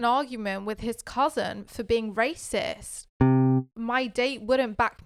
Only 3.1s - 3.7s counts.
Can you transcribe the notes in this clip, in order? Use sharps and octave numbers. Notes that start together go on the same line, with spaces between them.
C3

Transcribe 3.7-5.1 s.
My date wouldn't back